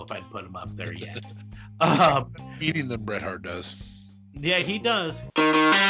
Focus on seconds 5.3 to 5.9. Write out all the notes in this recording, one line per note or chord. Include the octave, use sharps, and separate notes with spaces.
D#3
D#3
G3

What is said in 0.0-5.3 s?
if I'd put him up there yet. um, beating than Bret Hart does. Yeah, he does.